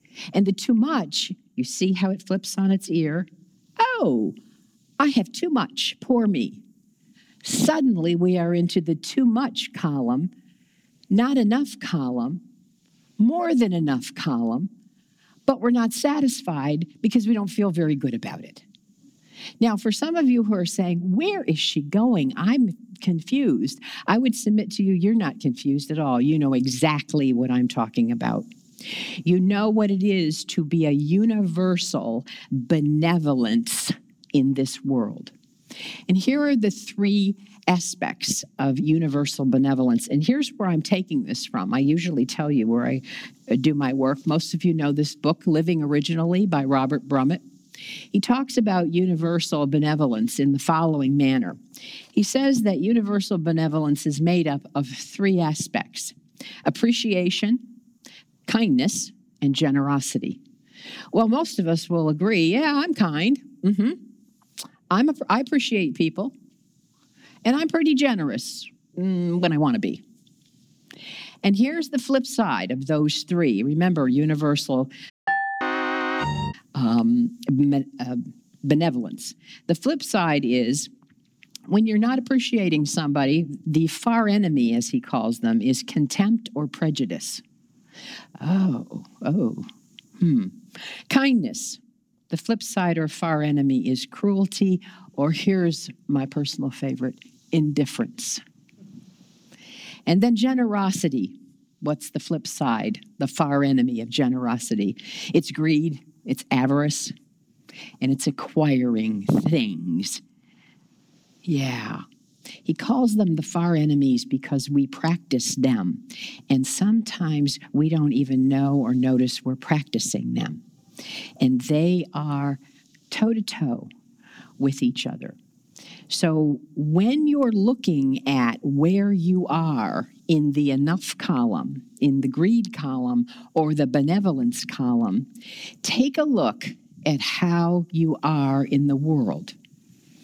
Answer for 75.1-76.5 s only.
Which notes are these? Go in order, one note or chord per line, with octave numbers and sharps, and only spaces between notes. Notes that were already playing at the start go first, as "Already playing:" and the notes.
G5 A6
C4 D#4 F#4
D2 G2 A#5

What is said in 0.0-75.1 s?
And the too much, you see how it flips on its ear? Oh, I have too much. Poor me. Suddenly we are into the too much column, not enough column, more than enough column, but we're not satisfied because we don't feel very good about it. Now, for some of you who are saying, Where is she going? I'm confused. I would submit to you, you're not confused at all. You know exactly what I'm talking about. You know what it is to be a universal benevolence in this world. And here are the three aspects of universal benevolence. And here's where I'm taking this from. I usually tell you where I do my work. Most of you know this book, Living Originally by Robert Brumet. He talks about universal benevolence in the following manner. He says that universal benevolence is made up of three aspects appreciation, kindness, and generosity. Well, most of us will agree, yeah, I'm kind. Mm-hmm. I'm a, I appreciate people, and I'm pretty generous mm, when I want to be. And here's the flip side of those three. Remember, universal